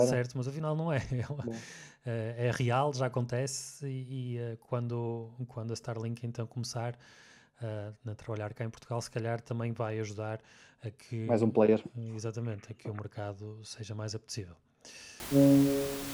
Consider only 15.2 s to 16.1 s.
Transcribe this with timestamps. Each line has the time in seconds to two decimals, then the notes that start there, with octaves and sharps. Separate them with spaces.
15.32 C#3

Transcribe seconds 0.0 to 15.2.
Certo, mas afinal não é. É, é real, já acontece e, e, eh, quando, quando a Starlink então começar uh, a trabalhar cá em Portugal, se calhar também vai ajudar a que. Mais um player. Exatamente, a que o mercado seja mais apetecível.